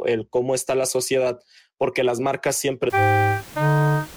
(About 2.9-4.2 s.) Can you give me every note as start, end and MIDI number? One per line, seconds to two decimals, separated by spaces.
2.93 3.34 44
2.93 3.35 67
3.56 3.98 50
3.56 4.00 63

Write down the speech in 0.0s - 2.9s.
el cómo está la sociedad, porque las marcas siempre